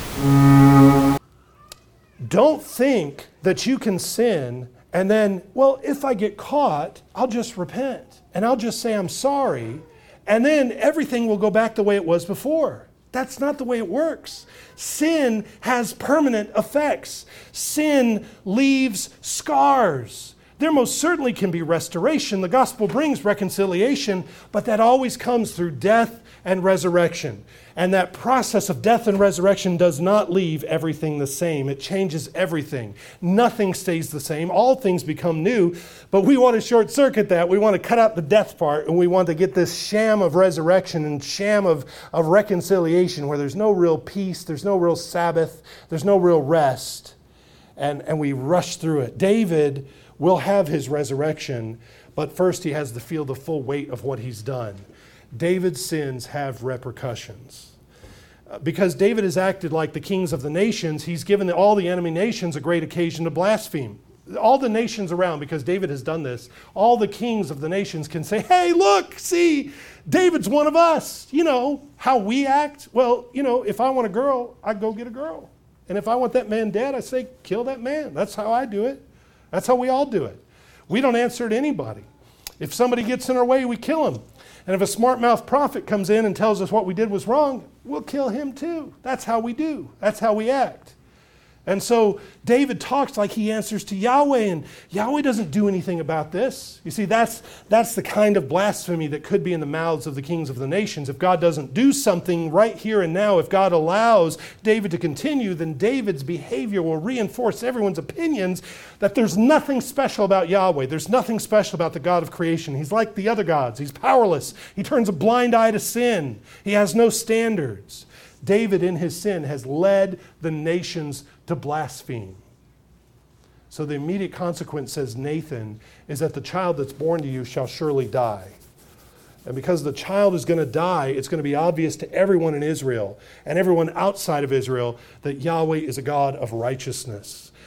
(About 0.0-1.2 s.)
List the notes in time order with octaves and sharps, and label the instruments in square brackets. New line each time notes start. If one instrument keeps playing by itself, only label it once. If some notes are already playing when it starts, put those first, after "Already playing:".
[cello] C#3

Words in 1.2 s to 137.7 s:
Don't think that you can sin and then, well, if I get caught, I'll just repent and I'll just say I'm sorry, and then everything will go back the way it was before. That's not the way it works. Sin has permanent effects. Sin leaves scars. There most certainly can be restoration. The gospel brings reconciliation, but that always comes through death and resurrection. And that process of death and resurrection does not leave everything the same. It changes everything. Nothing stays the same. All things become new. But we want to short circuit that. We want to cut out the death part and we want to get this sham of resurrection and sham of, of reconciliation where there's no real peace, there's no real Sabbath, there's no real rest. And, and we rush through it. David will have his resurrection, but first he has to feel the full weight of what he's done. David's sins have repercussions. Uh, because David has acted like the kings of the nations, he's given all the enemy nations a great occasion to blaspheme. All the nations around, because David has done this, all the kings of the nations can say, hey, look, see, David's one of us. You know, how we act? Well, you know, if I want a girl, I go get a girl. And if I want that man dead, I say, kill that man. That's how I do it. That's how we all do it. We don't answer to anybody. If somebody gets in our way, we kill him. And if a smart mouth prophet comes in and tells us what we did was wrong, we'll kill him too. That's how we do, that's how we act. And so David talks like he answers to Yahweh, and Yahweh doesn't do anything about this. You see, that's, that's the kind of blasphemy that could be in the mouths of the kings of the nations. If God doesn't do something right here and now, if God allows David to continue, then David's behavior will reinforce everyone's opinions that there's nothing special about Yahweh. There's nothing special about the God of creation. He's like the other gods, he's powerless. He turns a blind eye to sin, he has no standards. David, in his sin, has led the nations to blaspheme. So the immediate consequence, says Nathan, is that the child that's born to you shall surely die. And because the child is going to die, it's going to be obvious to everyone in Israel and everyone outside of Israel that Yahweh is a God of righteousness.